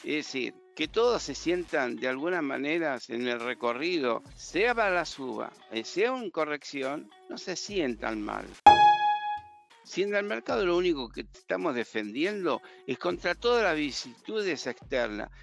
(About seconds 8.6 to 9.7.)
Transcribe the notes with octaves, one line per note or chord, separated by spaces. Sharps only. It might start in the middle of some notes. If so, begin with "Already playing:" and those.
G#5